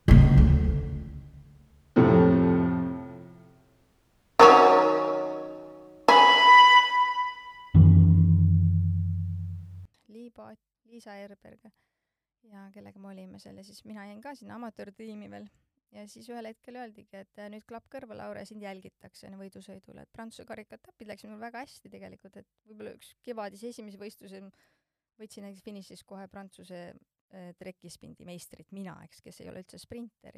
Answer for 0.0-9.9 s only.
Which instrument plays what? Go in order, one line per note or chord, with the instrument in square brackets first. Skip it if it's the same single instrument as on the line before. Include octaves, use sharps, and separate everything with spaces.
[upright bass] C#2 C#3
D2
[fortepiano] F2 A2 C3 F3
[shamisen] D#3 F#3 C#4
[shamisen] G#4 [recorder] B5
[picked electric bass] F#2 D#3 E3